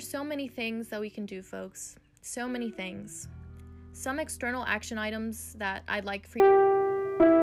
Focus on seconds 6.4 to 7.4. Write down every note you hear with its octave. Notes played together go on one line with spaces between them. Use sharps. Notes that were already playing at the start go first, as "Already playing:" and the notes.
Already playing: G4
E4